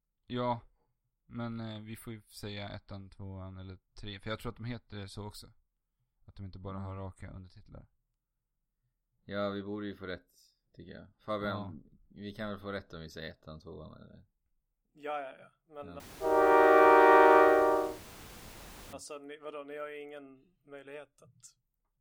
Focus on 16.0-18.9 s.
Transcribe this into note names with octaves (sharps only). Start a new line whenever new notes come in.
D#4 F#4 G4 A#4 D5 D#5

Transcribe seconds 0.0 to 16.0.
Ja. Men eh, vi får ju säga ettan, tvåan eller tre. För jag tror att de heter så också. Att de inte bara har raka undertitlar. Ja, vi borde ju få rätt, tycker jag. Fabian, vi kan väl få rätt om vi säger ettan, tvåan eller? Ja, ja, ja. Men Ja.